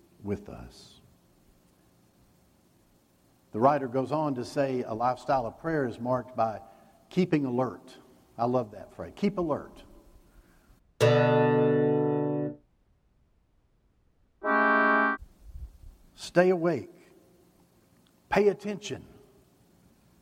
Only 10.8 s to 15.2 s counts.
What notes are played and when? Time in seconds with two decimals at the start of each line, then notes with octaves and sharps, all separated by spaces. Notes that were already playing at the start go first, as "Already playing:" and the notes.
11.01 B2 D3
14.44 G#3 A3 C#4 E4 F#4 G4